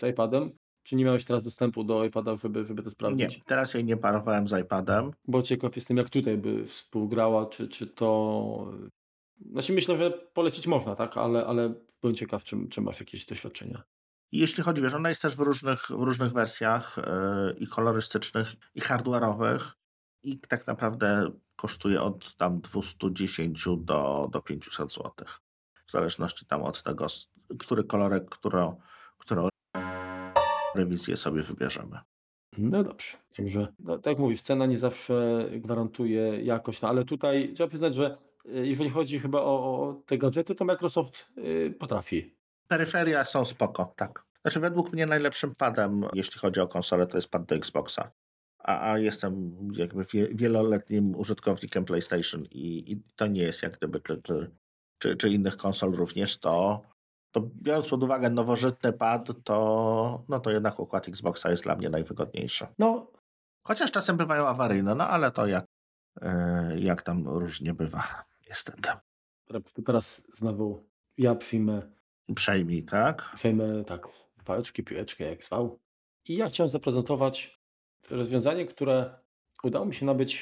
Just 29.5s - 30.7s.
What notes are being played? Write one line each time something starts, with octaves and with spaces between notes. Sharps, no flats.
F#2
C#5 D5 A5 A#5